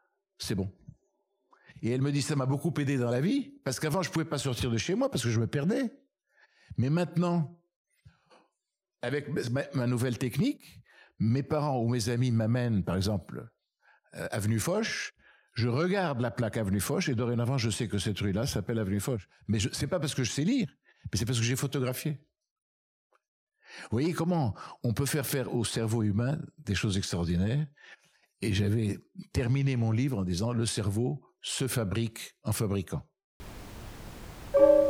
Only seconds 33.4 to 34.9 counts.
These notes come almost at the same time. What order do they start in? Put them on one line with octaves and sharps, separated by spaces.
C#5 G#4 D#4 D5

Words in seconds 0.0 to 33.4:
c'est bon. Et elle me dit, ça m'a beaucoup aidé dans la vie, parce qu'avant, je pouvais pas sortir de chez moi parce que je me perdais. Mais maintenant, avec ma, nouvelle technique, mes parents ou mes amis m'amènent, par exemple, euh, Avenue Foch, je regarde la plaque Avenue Foch et dorénavant, je sais que cette rue-là s'appelle Avenue Foch. Mais je, c'est pas parce que je sais lire, mais c'est parce que j'ai photographié. Vous voyez comment on peut faire faire au cerveau humain des choses extraordinaires? Et j'avais terminé mon livre en disant le cerveau se fabrique en fabriquant.